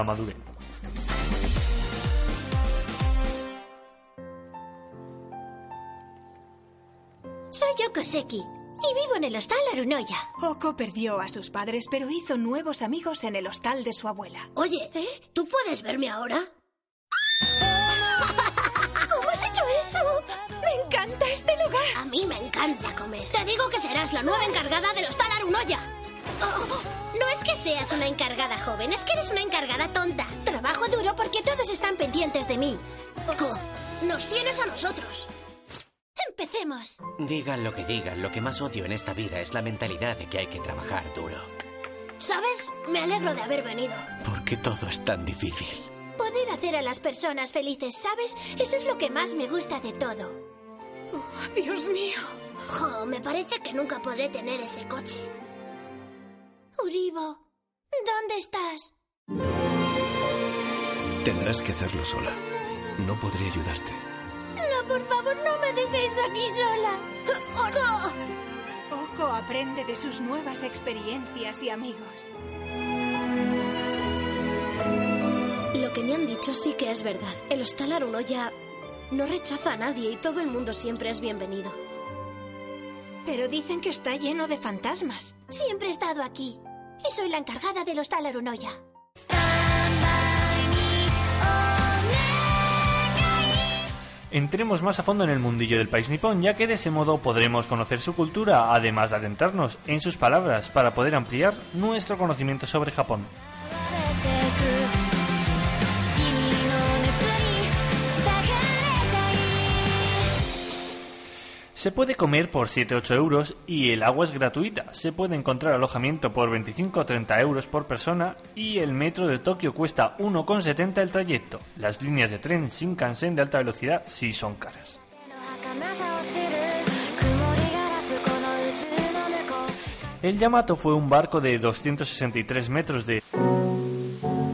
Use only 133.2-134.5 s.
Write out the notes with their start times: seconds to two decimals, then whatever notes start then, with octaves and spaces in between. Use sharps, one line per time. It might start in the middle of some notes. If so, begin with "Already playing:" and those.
133.33 C3 F#3 G3 B3 F#4 A4
134.22 F#2 D3 F#3 A3 C4
134.37 D3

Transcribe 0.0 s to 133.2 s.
madurez. Yokoseki y vivo en el hostal Arunoya. Oko perdió a sus padres, pero hizo nuevos amigos en el hostal de su abuela. Oye, ¿eh? ¿tú puedes verme ahora? ¿Cómo has hecho eso? Me encanta este lugar. A mí me encanta comer. Te digo que serás la nueva encargada del hostal Arunoya. no es que seas una encargada joven, es que eres una encargada tonta. Trabajo duro porque todos están pendientes de mí. Oko, nos tienes a nosotros. Empecemos. Digan lo que digan, lo que más odio en esta vida es la mentalidad de que hay que trabajar duro. ¿Sabes? Me alegro de haber venido. ¿Por qué todo es tan difícil? Poder hacer a las personas felices, ¿sabes? Eso es lo que más me gusta de todo. Oh, Dios mío. Jo, me parece que nunca podré tener ese coche. Uribo, ¿dónde estás? Tendrás que hacerlo sola. No podré ayudarte. Por favor, no me dejéis aquí sola. ¡Orco! Oko aprende de sus nuevas experiencias y amigos. Lo que me han dicho sí que es verdad. El hostal Arunoya no rechaza a nadie y todo el mundo siempre es bienvenido. Pero dicen que está lleno de fantasmas. Siempre he estado aquí. Y soy la encargada del hostal Arunoya. Entremos más a fondo en el mundillo del país nipón, ya que de ese modo podremos conocer su cultura, además de adentrarnos en sus palabras para poder ampliar nuestro conocimiento sobre Japón. Se puede comer por 7-8 euros y el agua es gratuita. Se puede encontrar alojamiento por 25 o 30 euros por persona y el metro de Tokio cuesta 1,70 el trayecto. Las líneas de tren Shinkansen de alta velocidad sí son caras. El Yamato fue un barco de 263 metros de